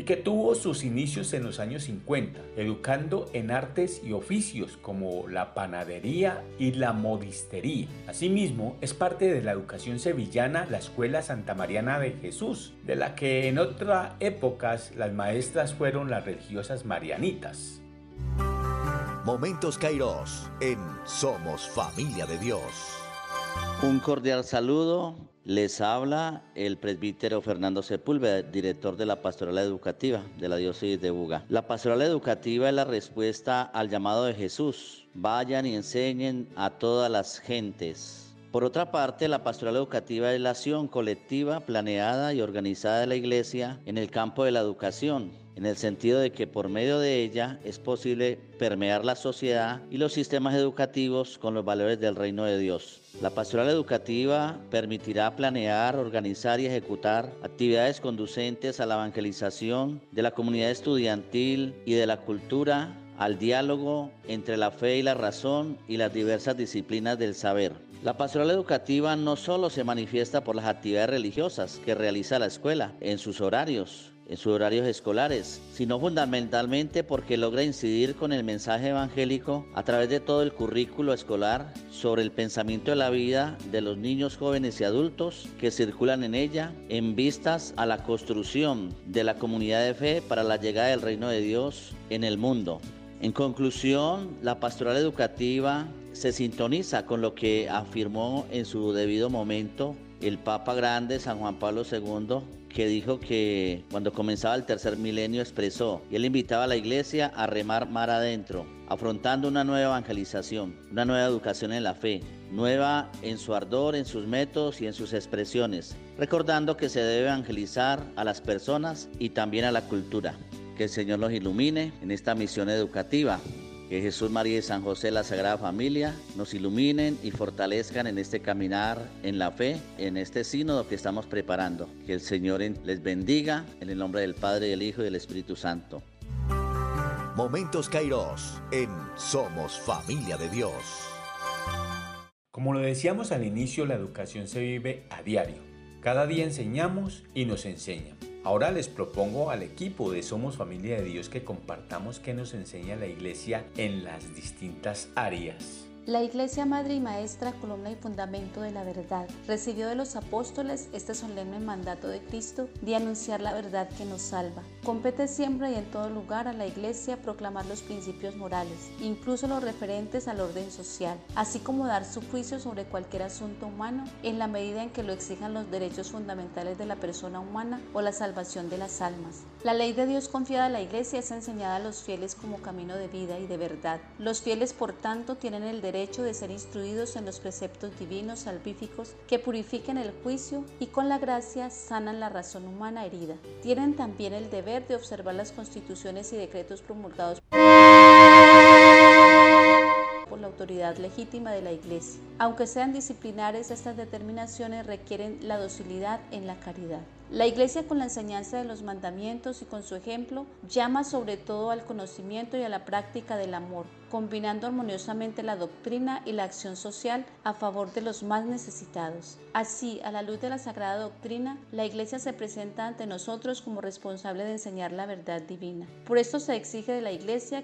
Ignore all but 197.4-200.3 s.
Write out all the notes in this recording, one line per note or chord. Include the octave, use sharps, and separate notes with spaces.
D#4 C5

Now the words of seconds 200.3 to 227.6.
por la autoridad legítima de la Iglesia. Aunque sean disciplinares, estas determinaciones requieren la docilidad en la caridad. La Iglesia con la enseñanza de los mandamientos y con su ejemplo llama sobre todo al conocimiento y a la práctica del amor, combinando armoniosamente la doctrina y la acción social a favor de los más necesitados. Así, a la luz de la sagrada doctrina, la Iglesia se presenta ante nosotros como responsable de enseñar la verdad divina. Por esto se exige de la Iglesia